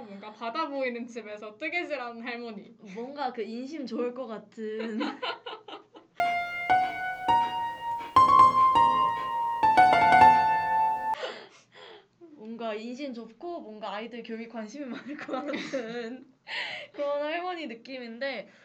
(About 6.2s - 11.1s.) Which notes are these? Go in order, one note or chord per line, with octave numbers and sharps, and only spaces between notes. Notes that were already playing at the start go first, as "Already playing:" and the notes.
Already playing: F5
F#5
A#5
C6
C#6
C6
A#5
A5
F#5
F5
A5
F#5
A5